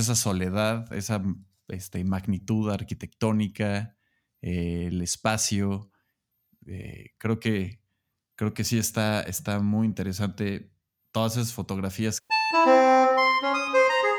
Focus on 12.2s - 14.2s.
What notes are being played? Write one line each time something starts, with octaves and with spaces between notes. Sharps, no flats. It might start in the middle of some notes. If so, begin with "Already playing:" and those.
A5
E4
C4
C6
C#4
D#6
C5
A#5
G#4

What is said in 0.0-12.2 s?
esa soledad, esa este, magnitud arquitectónica, eh, el espacio, eh, creo que creo que sí está, está muy interesante todas esas fotografías